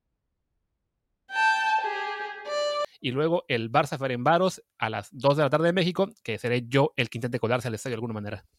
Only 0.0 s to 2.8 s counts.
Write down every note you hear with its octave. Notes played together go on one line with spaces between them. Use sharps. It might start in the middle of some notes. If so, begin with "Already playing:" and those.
G5 A5
G4 G#4
D5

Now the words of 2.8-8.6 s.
y luego el Barça Ferenbaros a las 2 de la tarde de México, que seré yo el que intente colarse al estadio de alguna manera.